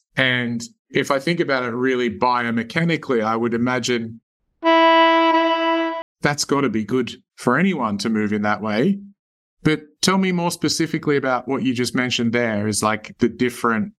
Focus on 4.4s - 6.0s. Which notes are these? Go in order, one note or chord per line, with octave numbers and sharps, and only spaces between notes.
E4
E4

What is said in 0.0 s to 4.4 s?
And if I think about it really biomechanically, I would imagine